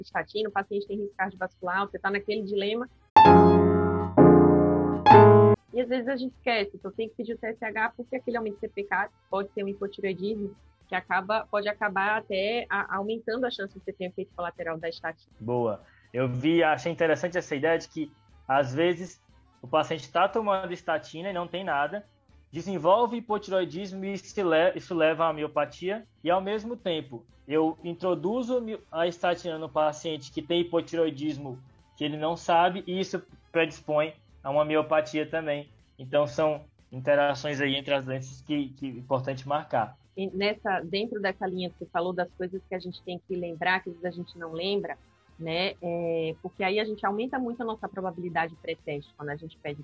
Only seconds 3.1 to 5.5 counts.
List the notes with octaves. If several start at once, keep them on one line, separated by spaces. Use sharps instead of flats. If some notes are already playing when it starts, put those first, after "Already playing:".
A5
F#2 F3 G#3 G#5
F2 D3 F3 G#3
G#5
A2 G#3 A5